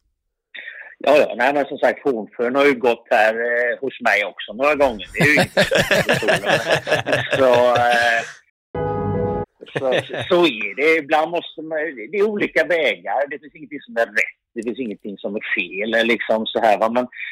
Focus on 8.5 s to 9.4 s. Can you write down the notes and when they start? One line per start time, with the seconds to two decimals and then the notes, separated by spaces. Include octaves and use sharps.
8.75 G#1 G#4 B4
8.94 G2 G3
9.14 A#1 G#4 B4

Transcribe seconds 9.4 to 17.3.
så, så är det. Ibland måste man, det är olika vägar. Det finns ingenting som är rätt. Det finns ingenting som är fel. Liksom så här, va? Men